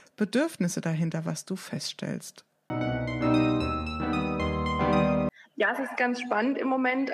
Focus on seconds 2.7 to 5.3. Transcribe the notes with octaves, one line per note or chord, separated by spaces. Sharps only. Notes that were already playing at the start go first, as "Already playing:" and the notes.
Already playing: C2 B2 G3 D#4 E5 F#5
C2 F#5
C6
B2 G3 D#4 E6
D#6
D#2 E6
E6
D#3 G3 B3
D#6
D#2 C6
C6
D#3 G3 B3
D#6